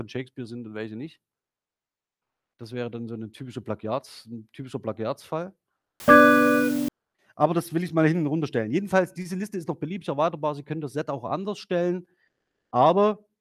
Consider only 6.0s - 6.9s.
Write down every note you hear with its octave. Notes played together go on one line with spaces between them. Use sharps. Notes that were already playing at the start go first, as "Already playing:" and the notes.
B3 D4 B4 D5 D6 G#6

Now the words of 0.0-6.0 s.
von Shakespeare sind und welche nicht. Das wäre dann so eine typische Plagiats, ein typischer Plagiatsfall.